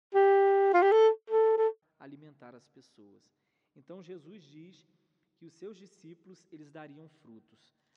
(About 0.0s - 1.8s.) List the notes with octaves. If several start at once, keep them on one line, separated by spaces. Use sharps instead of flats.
G4
F4
G4
A4
A4
A4